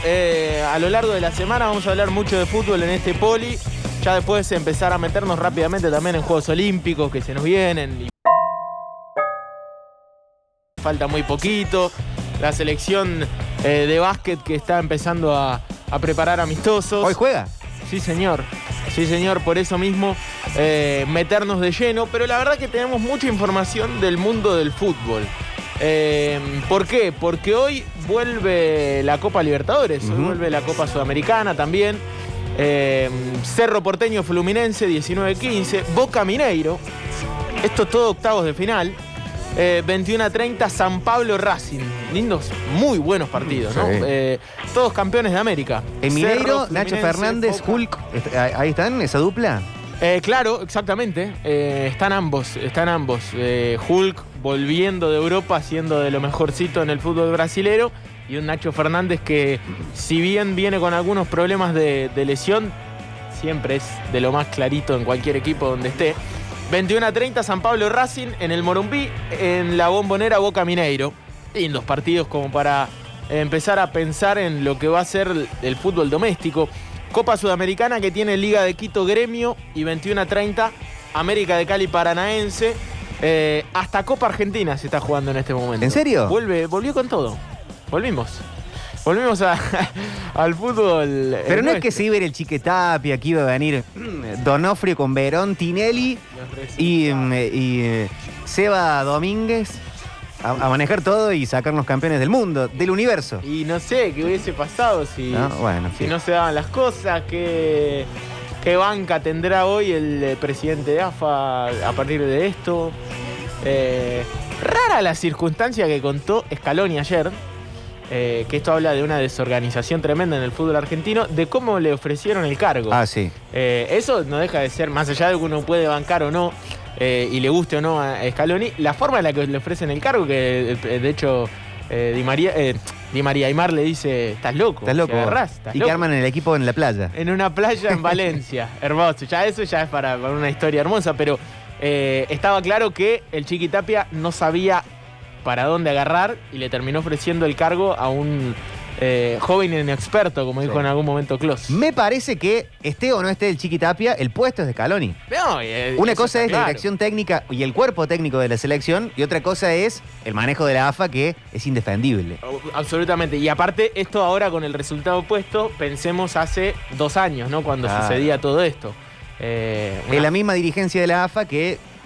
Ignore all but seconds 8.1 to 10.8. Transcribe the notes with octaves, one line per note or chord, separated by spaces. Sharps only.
E5 F5 B5 C6
C#5 D5 G5 D#6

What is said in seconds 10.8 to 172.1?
falta muy poquito. La selección eh, de básquet que está empezando a, a preparar amistosos. ¿Hoy juega? Sí, señor. Sí, señor, por eso mismo eh, meternos de lleno. Pero la verdad que tenemos mucha información del mundo del fútbol. Eh, ¿Por qué? Porque hoy vuelve la Copa Libertadores, hoy vuelve la Copa Sudamericana también. Eh, Cerro Porteño Fluminense 19-15, Boca Mineiro, esto todo octavos de final. Eh, 21 a 30 San Pablo Racing. Lindos, muy buenos partidos, ¿no? Sí. Eh, todos campeones de América. En Cerro, Nacho Fernández, Boca. Hulk, ahí están, esa dupla. Eh, claro, exactamente. Eh, están ambos, están ambos. Eh, Hulk volviendo de Europa, siendo de lo mejorcito en el fútbol brasilero. Y un Nacho Fernández que, si bien viene con algunos problemas de, de lesión, siempre es de lo más clarito en cualquier equipo donde esté. 21 a 30 San Pablo Racing en el Morumbí, en la bombonera Boca Mineiro. Lindos partidos como para empezar a pensar en lo que va a ser el- fútbol doméstico. Copa Sudamericana que tiene Liga de Quito Gremio y 21 a 30 América de Cali Paranaense. Eh, hasta Copa Argentina se está jugando en este momento. ¿En serio? Vuelve, volvió con todo. Volvimos. Volvimos a- al fútbol. Pero no es que se iba a ir el Chiquetapia, que iba a venir Donofrio con Verón, Tinelli y, mm, y, eh, Seba Domínguez a, a manejar todo y sacarnos campeones del mundo, del universo. Y no sé qué hubiese pasado si No, bueno, si sí. no se daban las cosas, qué, qué banca tendrá hoy el eh, presidente de AFA a partir de esto. Eh, rara la circunstancia que contó Scaloni ayer, eh, que esto habla de una desorganización tremenda en el fútbol argentino, de cómo le ofrecieron el cargo. Ah, sí. Eh, eso no deja de ser, más allá de que uno puede bancar o no, eh, y le guste o no a Scaloni, la forma en la que le ofrecen el cargo, que de hecho Di María... Di María Aymar le dice, estás loco. Estás loco. te agarrás, estás y loco". que arman el equipo en la playa. En una playa en Valencia. Hermoso. Ya eso ya es para, para una historia hermosa, pero eh, estaba claro que el Chiqui Tapia no sabía para dónde agarrar y le terminó ofreciendo el cargo a un eh, joven inexperto, como dijo Sí. en algún momento Klaus. Me parece que esté o no esté el Chiquitapia, el puesto es de Scaloni. No, eh, Una cosa es la dirección técnica y el cuerpo técnico de la selección y otra cosa es el manejo de la AFA que es indefendible. Absolutamente. Y aparte, esto ahora con el resultado opuesto, pensemos hace dos años, ¿no? Cuando Claro. sucedía todo esto. Eh, una- Es la misma dirigencia de la AFA que